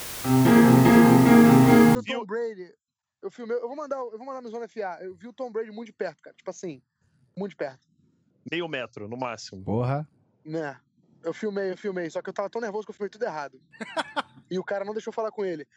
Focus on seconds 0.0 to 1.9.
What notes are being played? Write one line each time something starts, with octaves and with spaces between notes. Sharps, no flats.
C3
F3 A#3 G#4
C3
F3 A#3 G#4
C3
D#3 A#3 G#4
C3
D#3 A#3 G#4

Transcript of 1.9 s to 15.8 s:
o viu- Tom Brady. Eu filmei, eu vou mandar, eu vou mandar no Zona FA. Eu vi o Tom Brady muito de perto, cara. Tipo assim, muito de perto. Meio metro, no máximo. Porra. Né? Eu filmei, eu filmei, só que eu tava tão nervoso que eu filmei tudo errado. e o cara não deixou eu falar com ele.